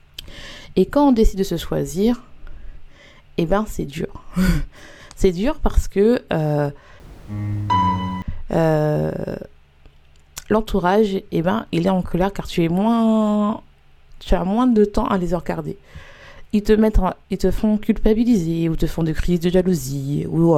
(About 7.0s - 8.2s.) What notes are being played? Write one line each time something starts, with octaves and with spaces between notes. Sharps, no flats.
G#2
F#2 B5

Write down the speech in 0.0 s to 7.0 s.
Et quand on décide de se choisir, eh ben, c'est dur. C'est dur parce que euh,